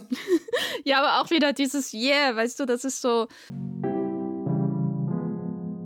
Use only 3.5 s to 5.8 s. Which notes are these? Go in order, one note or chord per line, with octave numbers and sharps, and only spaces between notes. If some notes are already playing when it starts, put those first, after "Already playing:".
Already playing: C#3 F#3 A#3
G3 C4 E4 G4
C#3 E3 G3
F3 G#3 B3